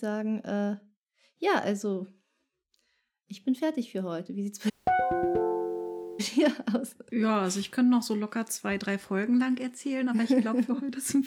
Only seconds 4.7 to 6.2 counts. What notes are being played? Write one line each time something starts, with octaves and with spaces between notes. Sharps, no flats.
F#5
C5
F4
F4
A4